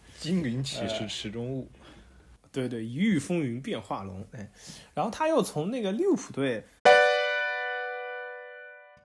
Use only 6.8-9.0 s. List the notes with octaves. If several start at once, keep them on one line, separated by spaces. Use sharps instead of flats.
B4 D5 F#5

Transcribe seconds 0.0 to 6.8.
金云岂是池中物。对对，一遇风云变化龙，哎，然后他又从那个利物浦队